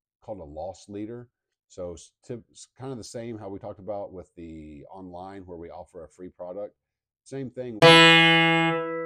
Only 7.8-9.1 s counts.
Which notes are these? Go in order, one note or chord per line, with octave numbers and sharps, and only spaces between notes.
E3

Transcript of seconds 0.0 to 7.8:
called a loss leader. So it's kind of the same how we talked about with the online where we offer a free product. Same thing.